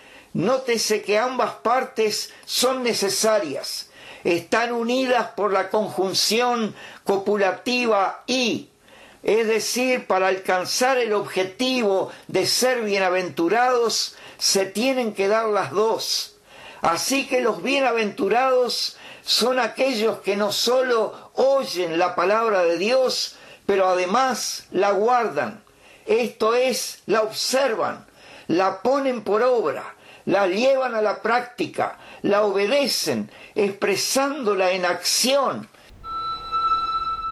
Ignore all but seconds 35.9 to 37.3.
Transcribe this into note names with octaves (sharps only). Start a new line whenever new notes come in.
E6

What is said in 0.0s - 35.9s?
Nótese que ambas partes son necesarias. Están unidas por la conjunción copulativa y, es decir, para alcanzar el objetivo de ser bienaventurados, se tienen que dar las dos Así que los bienaventurados son aquellos que no solo oyen la palabra de Dios, pero además la guardan. Esto es, la observan, la ponen por obra, la llevan a la práctica, la obedecen, expresándola en acción.